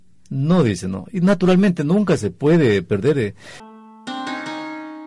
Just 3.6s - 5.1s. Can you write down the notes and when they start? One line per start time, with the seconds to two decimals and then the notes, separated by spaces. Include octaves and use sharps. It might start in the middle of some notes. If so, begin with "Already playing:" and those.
Already playing: A3
4.07 C4 D4
4.27 C#4 D#4
4.46 C#4 D#4